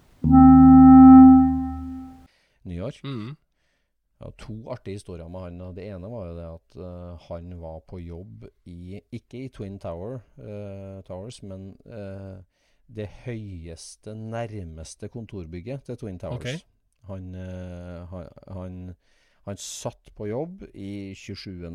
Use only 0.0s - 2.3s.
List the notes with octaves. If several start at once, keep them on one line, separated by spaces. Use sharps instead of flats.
D#2 C4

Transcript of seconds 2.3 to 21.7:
New York. Mm. Ja, to artige historier med han. Det ene var jo det at uh, han var på jobb i Ikke i Twin Tower, uh, Towers, men uh, det høyeste, nærmeste kontorbygget til Twin Towers. Okay. Han, han, han, han satt på jobb i 27.